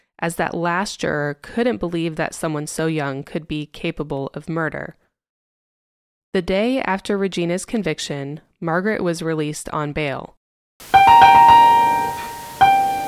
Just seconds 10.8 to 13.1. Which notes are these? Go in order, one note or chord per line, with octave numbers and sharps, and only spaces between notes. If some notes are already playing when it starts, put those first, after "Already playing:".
G5
A#5
G5
A#5
A#5
G5